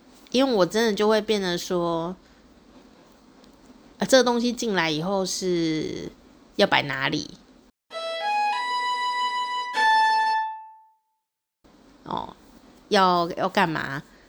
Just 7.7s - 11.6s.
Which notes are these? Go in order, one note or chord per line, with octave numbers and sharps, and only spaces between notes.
E5
G#5
B5
A5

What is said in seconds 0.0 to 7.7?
因为我真的就会变得说，呃，这个东西进来以后是要摆哪里？